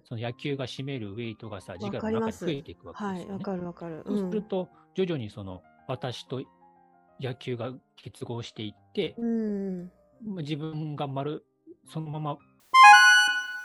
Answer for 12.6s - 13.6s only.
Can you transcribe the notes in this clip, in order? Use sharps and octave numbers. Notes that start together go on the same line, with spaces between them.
C6
G#5
F#6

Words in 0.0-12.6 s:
その野球が占めるウェイトがさ、自我の中に増えていくわけはい、ですよね。わかるわかる。そうすると、徐々にその、私と野球が結合していって、うん。自分が丸、そのまま